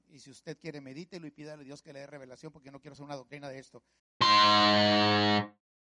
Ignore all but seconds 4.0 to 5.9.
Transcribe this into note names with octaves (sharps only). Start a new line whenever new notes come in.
G#2 C6